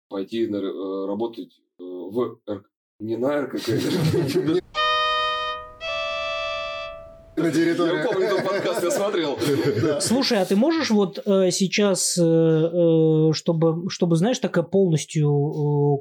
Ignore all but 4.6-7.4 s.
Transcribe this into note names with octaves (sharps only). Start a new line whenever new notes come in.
B4 D#5
D5 E5